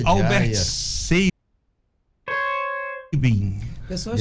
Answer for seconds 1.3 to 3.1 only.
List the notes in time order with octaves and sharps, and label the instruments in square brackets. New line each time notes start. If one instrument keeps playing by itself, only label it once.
[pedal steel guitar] C5 C#5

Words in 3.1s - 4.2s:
Pessoas